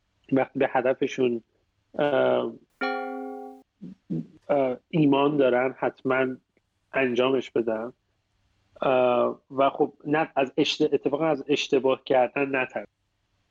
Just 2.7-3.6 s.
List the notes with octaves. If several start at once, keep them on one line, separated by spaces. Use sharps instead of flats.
C4 G#4 C5 F#5 G5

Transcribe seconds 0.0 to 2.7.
وقتی به هدفشون